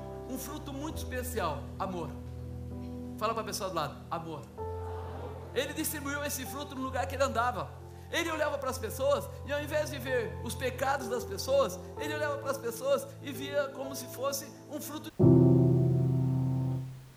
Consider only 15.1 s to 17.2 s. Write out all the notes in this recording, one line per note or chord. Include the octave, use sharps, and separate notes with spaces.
F2 C3 E3 F#3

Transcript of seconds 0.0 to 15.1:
um fruto muito especial: amor. Fala para a pessoa do lado: amor. Ele distribuiu esse fruto no lugar que ele andava. Ele olhava para as pessoas e ao invés de ver os pecados das pessoas, ele olhava para as pessoas e via como se fosse um fruto